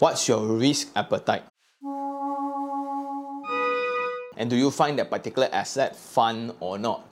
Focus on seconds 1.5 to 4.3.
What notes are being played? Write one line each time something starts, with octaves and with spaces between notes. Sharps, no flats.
C#4
B4 D#6